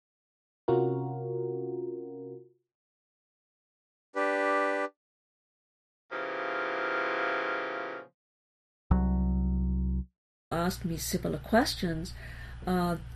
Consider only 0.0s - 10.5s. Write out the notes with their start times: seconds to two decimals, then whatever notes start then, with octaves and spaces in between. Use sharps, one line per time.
0.68 C3 C#4 F4 F#4 A#4
4.16 D4 G4 B4
6.12 A#2 C#3 F3 B3 E4 G4
8.91 C2 F#3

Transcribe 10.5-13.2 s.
ask me similar questions are